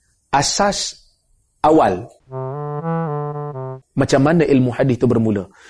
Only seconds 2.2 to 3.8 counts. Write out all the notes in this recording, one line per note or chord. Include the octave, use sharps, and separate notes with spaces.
C3
D3
E3
D3
D3
C3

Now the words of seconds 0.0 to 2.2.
asas awal